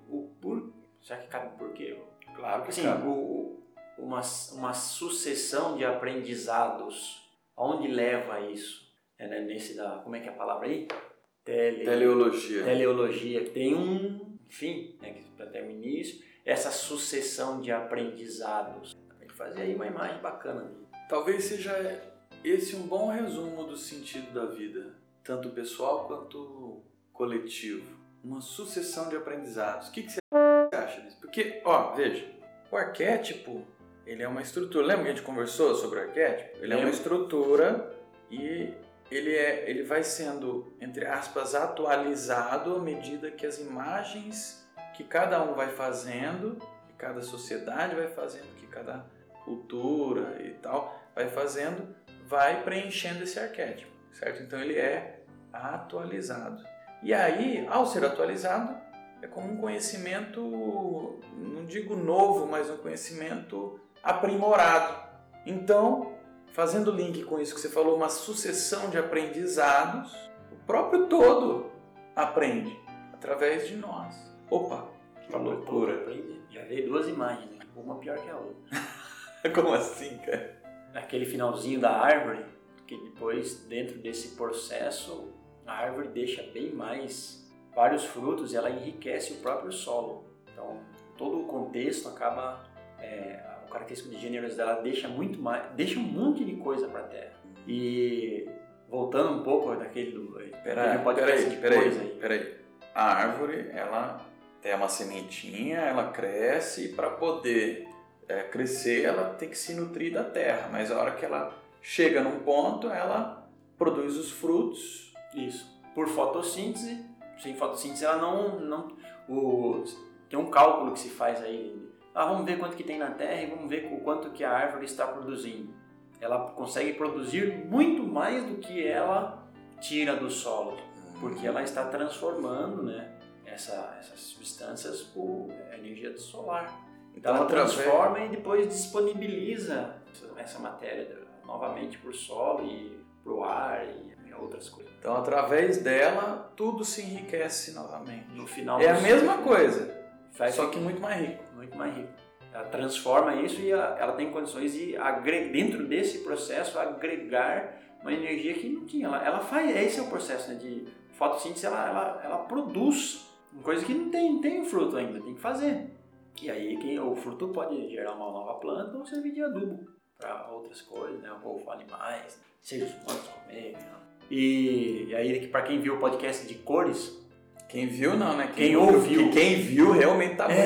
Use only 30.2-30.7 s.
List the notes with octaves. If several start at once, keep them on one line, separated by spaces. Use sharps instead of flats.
D4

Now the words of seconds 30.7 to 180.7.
acha disso? Porque, ó, veja, o arquétipo, ele é uma estrutura. Lembra que a gente conversou sobre o arquétipo? Ele é uma estrutura e ele, é, ele vai sendo, entre aspas, atualizado à medida que as imagens que cada um vai fazendo, que cada sociedade vai fazendo, que cada cultura e tal vai fazendo, vai preenchendo esse arquétipo, certo? Então ele é atualizado. E aí, ao ser atualizado, é como um conhecimento, não digo novo, mas um conhecimento aprimorado. Então, fazendo link com isso que você falou, uma sucessão de aprendizados, o próprio todo aprende através de nós. Opa, que loucura! Aprendi. Já veio duas imagens, né? uma pior que a outra. Como assim, cara? Aquele finalzinho da árvore, que depois, dentro desse processo, a árvore deixa bem mais vários frutos e ela enriquece o próprio solo. Então, todo o contexto acaba. É, a característica de gêneros dela deixa muito mais. deixa um monte de coisa para a terra. E voltando um pouco daquele do. Peraí, peraí, peraí, aí. peraí. A árvore, ela tem uma sementinha, ela cresce e para poder é, crescer, ela tem que se nutrir da terra. Mas a hora que ela chega num ponto, ela produz os frutos. Isso. Por fotossíntese, sem fotossíntese ela não. não o, tem um cálculo que se faz aí. Ah, vamos ver quanto que tem na terra e vamos ver o quanto que a árvore está produzindo. Ela consegue produzir muito mais do que ela tira do solo, porque ela está transformando, né? essa, essas substâncias por energia do solar. Então ela transforma e depois disponibiliza essa matéria novamente para o solo e para o ar e outras coisas. Então através dela tudo se enriquece novamente. No final é a mesma coisa, só que muito mais rico. Muito mais rico. Ela transforma isso e ela tem condições de dentro desse processo agregar uma energia que não tinha. Ela, ela faz, esse é o processo né, de fotossíntese, ela, ela, ela produz uma coisa que não tem, tem fruto ainda, tem que fazer. E aí quem, o fruto pode gerar uma nova planta ou servir de adubo para outras coisas, né? Ou animais, seres humanos comer. Né? E, e aí, para quem viu o podcast de cores, quem viu não, né? Quem, quem ouviu. Quem viu realmente tá é,